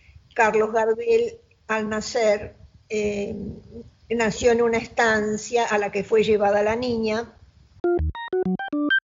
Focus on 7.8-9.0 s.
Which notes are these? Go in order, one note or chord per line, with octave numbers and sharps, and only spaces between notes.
F4
D#2
A#5
F#4
F#3
G5
D4
G6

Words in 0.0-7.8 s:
Carlos Gardel, al nacer, eh, nació en una estancia a la que fue llevada la niña